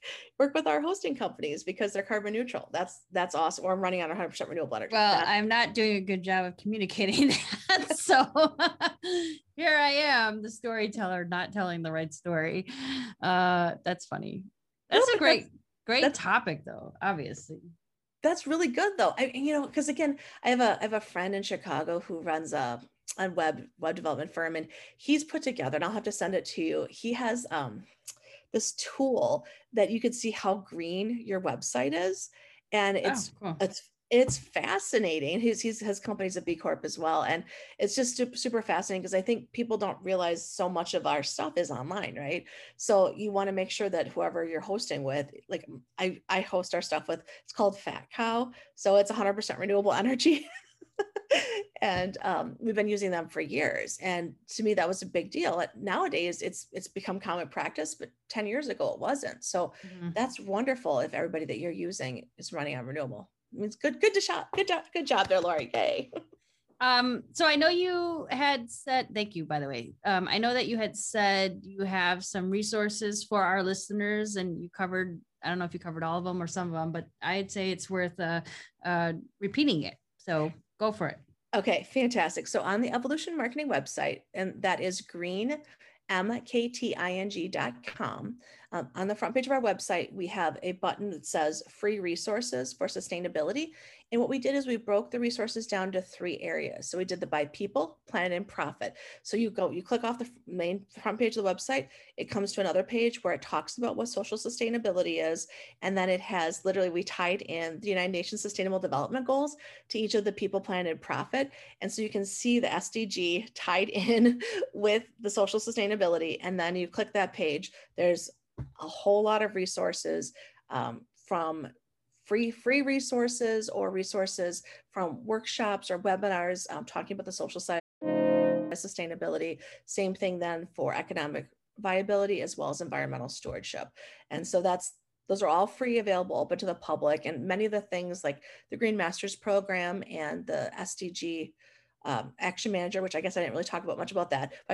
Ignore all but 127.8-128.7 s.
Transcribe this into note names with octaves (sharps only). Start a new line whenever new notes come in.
C#3 F3 A3 D#4 C5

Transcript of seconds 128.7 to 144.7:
of sustainability. Same thing then for economic viability as well as environmental stewardship. And so that's those are all free available open to the public. And many of the things like the green masters program and the sdg um, action manager, which I guess I didn't really talk about much about that, but